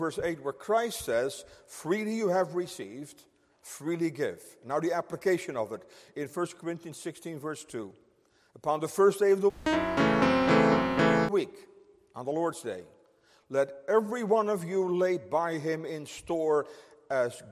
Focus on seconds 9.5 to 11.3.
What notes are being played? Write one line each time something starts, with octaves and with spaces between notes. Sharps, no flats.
D#4
F#2 E4
C#3 E3 A3 C#4
F#2 C4
C#3 E3 A3
F#2
C#3 E3 A3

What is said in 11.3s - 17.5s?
week, on the Lord's day, let every one of you lay by him in store as